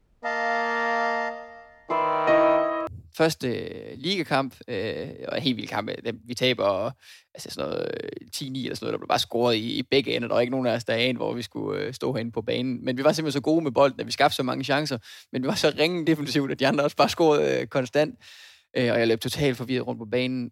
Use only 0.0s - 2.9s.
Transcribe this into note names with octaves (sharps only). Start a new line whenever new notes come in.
A#3 D#5 F5 A5
D#3 B4 D5 E5 C6
E4 C#5 D#5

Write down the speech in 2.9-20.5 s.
første øh, ligakamp, øh, og en helt vild kamp. Øh, vi taber altså sådan noget øh, 10-9 eller sådan noget, der blev bare scoret i, i begge ender. Der var ikke nogen af os, der anede, hvor vi skulle øh, stå herinde på banen. Men vi var simpelthen så gode med bolden, at vi skabte så mange chancer. Men vi var så ringe defensivt, at de andre også bare scorede øh, konstant. Øh, og jeg løb totalt forvirret rundt på banen.